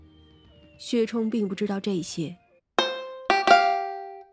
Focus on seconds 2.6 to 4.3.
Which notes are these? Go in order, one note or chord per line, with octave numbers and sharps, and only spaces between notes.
C5
G4
G4 F5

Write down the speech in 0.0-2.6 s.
薛冲并不知道这些，